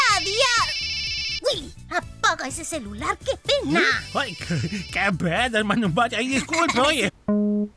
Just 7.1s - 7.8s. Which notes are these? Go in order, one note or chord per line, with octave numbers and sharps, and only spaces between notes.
G#3